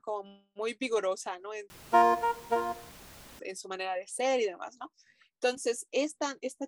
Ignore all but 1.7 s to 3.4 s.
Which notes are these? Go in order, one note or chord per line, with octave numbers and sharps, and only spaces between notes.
A#3 F4 A#4
A#4
A#3 F4 A#4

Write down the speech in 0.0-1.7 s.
Como muy vigorosa, ¿no? En,